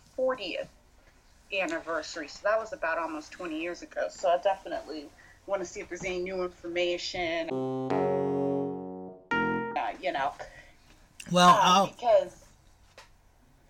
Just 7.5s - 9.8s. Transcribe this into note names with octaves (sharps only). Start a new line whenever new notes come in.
C3
F#2 C#3
F1 A#4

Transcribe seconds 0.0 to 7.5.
40th anniversary. So that was about almost 20 years ago. So I definitely want to see if there's any new information,